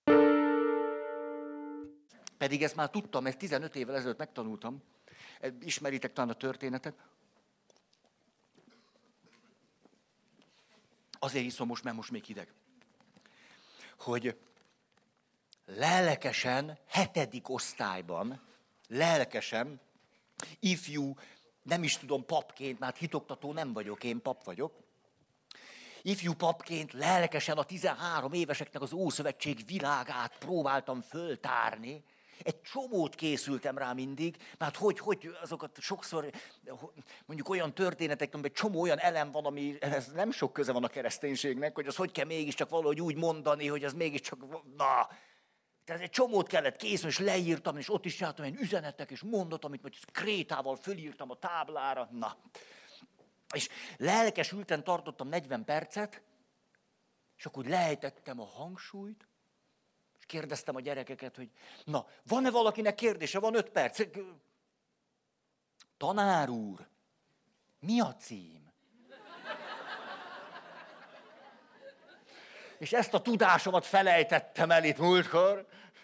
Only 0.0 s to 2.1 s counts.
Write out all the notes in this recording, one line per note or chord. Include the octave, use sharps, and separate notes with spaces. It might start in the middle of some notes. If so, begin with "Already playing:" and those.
D4 A4 A#4